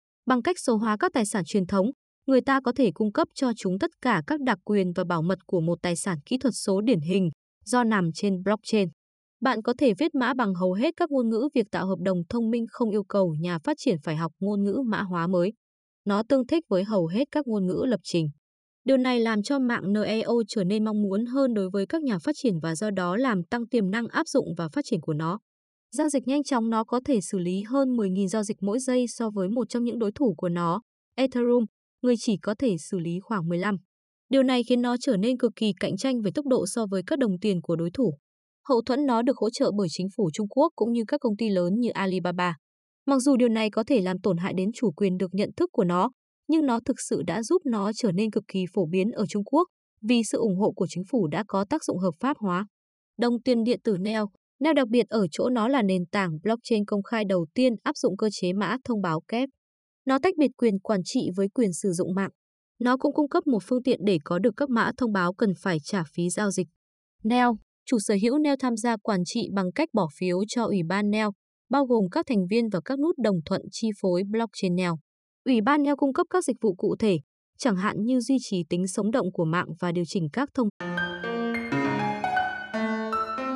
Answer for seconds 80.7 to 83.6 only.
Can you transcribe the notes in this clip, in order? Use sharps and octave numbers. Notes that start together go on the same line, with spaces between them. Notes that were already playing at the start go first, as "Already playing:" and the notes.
F3
G6
A#3
C7
C#3
G#2
G#5
F#5
F#6
A3
E6
C4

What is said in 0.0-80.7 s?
Bằng cách số hóa các tài sản truyền thống, người ta có thể cung cấp cho chúng tất cả các đặc quyền và bảo mật của một tài sản kỹ thuật số điển hình do nằm trên blockchain. Bạn có thể viết mã bằng hầu hết các ngôn ngữ việc tạo hợp đồng thông minh không yêu cầu nhà phát triển phải học ngôn ngữ mã hóa mới. Nó tương thích với hầu hết các ngôn ngữ lập trình. Điều này làm cho mạng NEO trở nên mong muốn hơn đối với các nhà phát triển và do đó làm tăng tiềm năng áp dụng và phát triển của nó. Giao dịch nhanh chóng nó có thể xử lý hơn 10.000 giao dịch mỗi giây so với một trong những đối thủ của nó, Ethereum, người chỉ có thể xử lý khoảng 15. Điều này khiến nó trở nên cực kỳ cạnh tranh về tốc độ so với các đồng tiền của đối thủ. Hậu thuẫn nó được hỗ trợ bởi chính phủ Trung Quốc cũng như các công ty lớn như Alibaba. Mặc dù điều này có thể làm tổn hại đến chủ quyền được nhận thức của nó, nhưng nó thực sự đã giúp nó trở nên cực kỳ phổ biến ở Trung Quốc vì sự ủng hộ của chính phủ đã có tác dụng hợp pháp hóa. Đồng tiền điện tử Neo Neo đặc biệt ở chỗ nó là nền tảng blockchain công khai đầu tiên áp dụng cơ chế mã thông báo kép. Nó tách biệt quyền quản trị với quyền sử dụng mạng. Nó cũng cung cấp một phương tiện để có được các mã thông báo cần phải trả phí giao dịch. Neo, chủ sở hữu Neo tham gia quản trị bằng cách bỏ phiếu cho Ủy ban Neo, bao gồm các thành viên và các nút đồng thuận chi phối blockchain Neo. Ủy ban neo cung cấp các dịch vụ cụ thể, chẳng hạn như duy trì tính sống động của mạng và điều chỉnh các thông